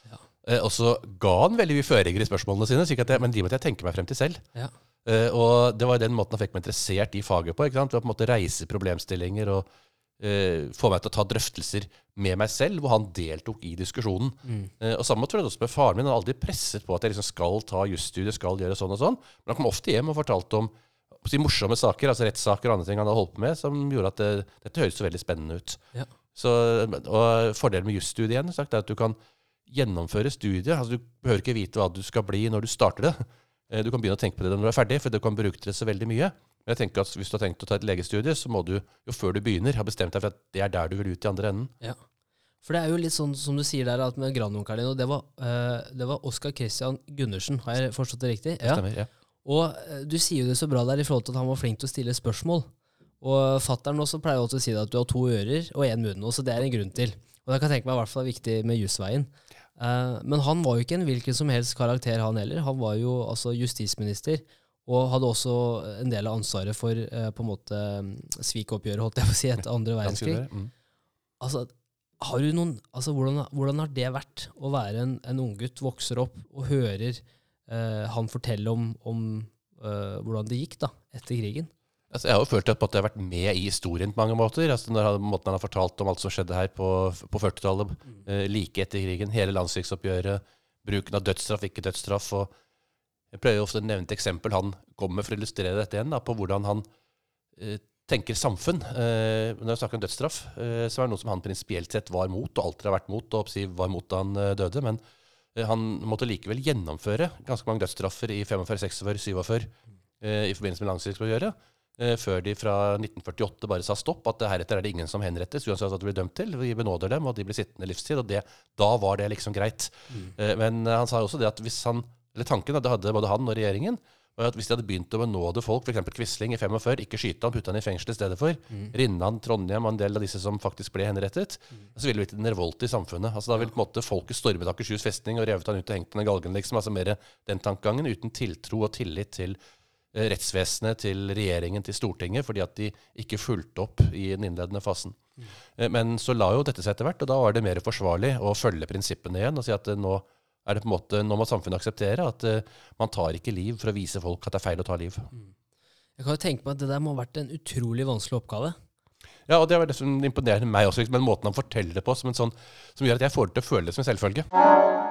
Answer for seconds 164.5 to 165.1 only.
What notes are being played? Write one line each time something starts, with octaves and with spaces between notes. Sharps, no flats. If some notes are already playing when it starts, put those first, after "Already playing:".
F#3 G#3 C#4 D4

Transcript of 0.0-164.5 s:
Ja. Eh, og så ga han veldig mye føringer i spørsmålene sine, jeg, men de måtte jeg tenke meg frem til selv. Ja. Og det var den måten han fikk meg interessert i faget på. ikke sant? Ved å på en måte reise problemstillinger og uh, få meg til å ta drøftelser med meg selv, hvor han deltok i diskusjonen. Mm. Uh, og Samme tror jeg også med faren min. Han har aldri presset på at jeg liksom skal ta jusstudiet, skal gjøre sånn og sånn. Men han kom ofte hjem og fortalte om si, morsomme saker, altså rettssaker og andre ting han hadde holdt på med, som gjorde at det, dette høres så veldig spennende ut. Ja. Så, og Fordelen med jusstudiet igjen, sagt, er at du kan gjennomføre studiet. Altså, du behøver ikke vite hva du skal bli når du starter det. Eh, du kan begynne å tenke på det når du er ferdig, for du kan bruke det så veldig mye. Men jeg tenker at hvis du har tenkt å ta et legestudie, så må du jo før du begynner, ha bestemt deg for at det er der du vil ut i andre enden. Ja. For det er jo litt sånn som du sier der, at med grandonkelen din, og det var, uh, det var Oskar Christian Gundersen, har jeg forstått det riktig? Ja. Stemmer, ja. Og uh, du sier jo det så bra der i forhold til at han var flink til å stille spørsmål. Og fattern også pleier også å si at du har to ører og én munn, så det er en grunn til. Og det kan jeg tenke meg i hvert fall er viktig med jusveien. Uh, men han var jo ikke en hvilken som helst karakter, han heller. Han var jo altså justisminister og hadde også en del av ansvaret for eh, på en måte mm, svikoppgjøret, holdt jeg på å si, etter andre verdenskrig. Mm. Altså, har du noen, altså hvordan, hvordan, har det vært å være en, en unggutt, vokser opp og hører eh, han fortelle om, om eh, hvordan det gikk da, etter krigen? Altså, jeg har jo følt at jeg har vært med i historien på mange måter. Altså, når måten han har fortalt om alt som skjedde her på, på 40-tallet, mm. eh, like etter krigen, hele landssviksoppgjøret, bruken av dødsstraff, ikke dødsstraff. og jeg pleier ofte å nevne et eksempel han kommer med for å illustrere dette igjen, da, på hvordan han eh, tenker samfunn. Eh, når jeg snakker om dødsstraff, eh, så er det noe som han prinsipielt sett var mot, og alltid har vært mot, og var mot da han eh, døde. Men eh, han måtte likevel gjennomføre ganske mange dødsstraffer i 45, 46, 47 i forbindelse med langsiktighetsoppgjøret. Eh, før de fra 1948 bare sa stopp, at heretter er det ingen som henrettes, uansett hva de blir dømt til. Vi benåder dem, og de blir sittende livstid. og det, Da var det liksom greit. Mm. Men han sa også det at hvis han eller tanken det hadde både han og regjeringen, var at hvis de hadde begynt å benåde folk, f.eks. Quisling i 45, ikke skyte han, putte han i fengsel i stedet for, mm. Rinnan, Trondheim og en del av disse som faktisk ble henrettet, mm. så ville det blitt en revolt i samfunnet. Altså Da ville på en måte folket stormet Akershus festning og revet han ut og hengt han i galgen, liksom. Altså mer den tankegangen, uten tiltro og tillit til eh, rettsvesenet, til regjeringen, til Stortinget, fordi at de ikke fulgte opp i den innledende fasen. Mm. Eh, men så la jo dette seg etter hvert, og da var det mer forsvarlig å følge prinsippene igjen og si at nå er det på en måte, Nå må samfunnet akseptere at uh, man tar ikke liv for å vise folk at det er feil å ta liv. Mm. Jeg kan jo tenke meg at det der må ha vært en utrolig vanskelig oppgave. Ja, og det var det som imponerer meg også, men måten han forteller det på, som, sånn, som gjør at jeg får det til å føle det som en selvfølge.